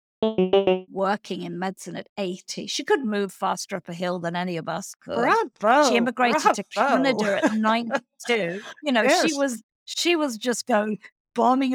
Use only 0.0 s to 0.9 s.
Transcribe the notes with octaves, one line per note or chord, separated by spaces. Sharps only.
A3
F#3
G3
F#3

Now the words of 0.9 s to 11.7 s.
working in medicine at 80. She could move faster up a hill than any of us could. Bravo! She immigrated to. Canada at 92. You know, she was she was just going bombing